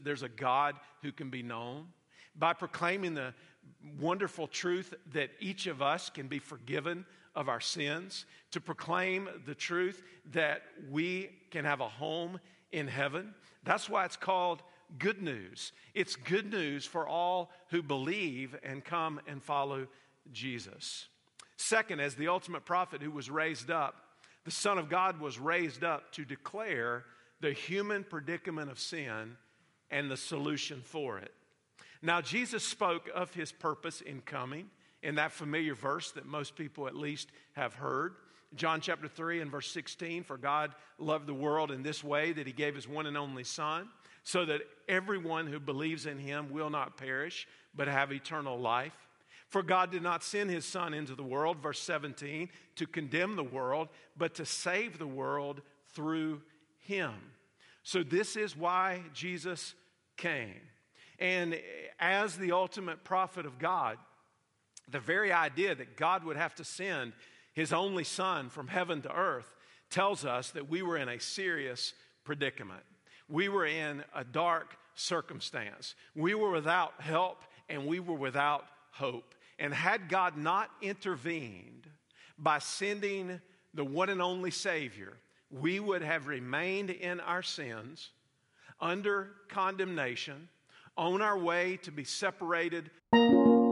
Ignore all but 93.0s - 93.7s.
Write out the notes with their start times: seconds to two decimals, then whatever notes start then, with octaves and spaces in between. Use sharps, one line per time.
93.13 A#3 A#5
93.29 C#4 F4
93.45 A#3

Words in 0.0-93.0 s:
there's a God who can be known, by proclaiming the wonderful truth that each of us can be forgiven of our sins, to proclaim the truth that we can have a home in heaven. That's why it's called good news. It's good news for all who believe and come and follow Jesus. Second, as the ultimate prophet who was raised up, the Son of God was raised up to declare the human predicament of sin and the solution for it. Now, Jesus spoke of his purpose in coming in that familiar verse that most people at least have heard. John chapter 3 and verse 16 For God loved the world in this way that he gave his one and only Son, so that everyone who believes in him will not perish, but have eternal life. For God did not send his Son into the world, verse 17, to condemn the world, but to save the world through him. So, this is why Jesus came. And as the ultimate prophet of God, the very idea that God would have to send his only Son from heaven to earth tells us that we were in a serious predicament. We were in a dark circumstance. We were without help and we were without hope. And had God not intervened by sending the one and only Savior, we would have remained in our sins, under condemnation, on our way to be separated